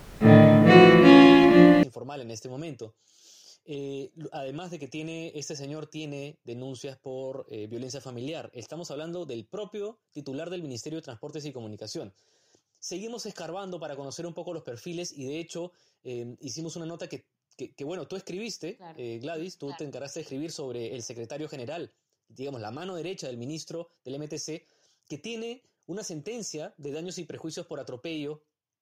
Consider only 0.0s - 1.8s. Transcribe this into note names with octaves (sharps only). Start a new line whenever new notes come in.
A2 D3 D#3
E3 F3 F#4
C#4 F4
F3 D4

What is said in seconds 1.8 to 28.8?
informal en este momento. Eh, además de que tiene, este señor tiene denuncias por eh, violencia familiar. Estamos hablando del propio titular del Ministerio de Transportes y Comunicación. Seguimos escarbando para conocer un poco los perfiles y de hecho eh, hicimos una nota que, bueno, tú escribiste, Gladys, tú te encargaste de escribir sobre el secretario general, digamos, la mano derecha del ministro del MTC, que tiene una sentencia de daños y prejuicios por atropello